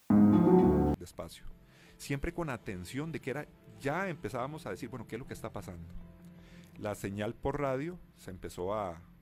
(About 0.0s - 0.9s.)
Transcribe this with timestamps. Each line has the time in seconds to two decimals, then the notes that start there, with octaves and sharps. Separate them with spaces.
0.10 G#2
0.33 F3
0.47 F#3
0.63 D2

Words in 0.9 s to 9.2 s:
despacio. Siempre con atención de que era, ya empezábamos a decir, bueno, ¿qué es lo que está pasando? La señal por radio se empezó a,